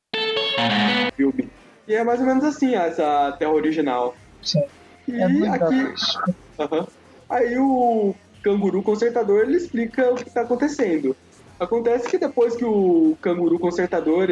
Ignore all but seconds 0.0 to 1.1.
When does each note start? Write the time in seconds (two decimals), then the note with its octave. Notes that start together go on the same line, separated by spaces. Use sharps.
0.14 A4
0.37 C#5
0.58 A#2
0.70 G#2
0.88 B3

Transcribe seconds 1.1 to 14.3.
filme. E é mais ou menos assim essa Terra original. Sim. E é aqui, uhum. aí o canguru consertador ele explica o que está acontecendo. Acontece que depois que o canguru consertador